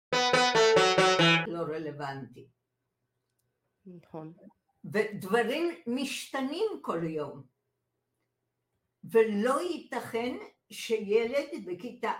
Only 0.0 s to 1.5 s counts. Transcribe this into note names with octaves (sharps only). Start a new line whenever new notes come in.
B3
B3
A3
F#3
F#3
E3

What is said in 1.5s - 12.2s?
לא רלוונטי. נכון. ודברים משתנים כל יום. ולא ייתכן שילד בכיתה